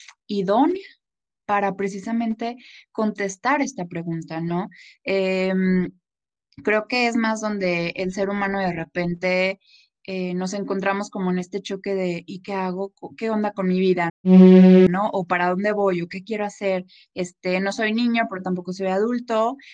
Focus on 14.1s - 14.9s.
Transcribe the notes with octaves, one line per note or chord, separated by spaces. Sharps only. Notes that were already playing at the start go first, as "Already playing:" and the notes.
F#3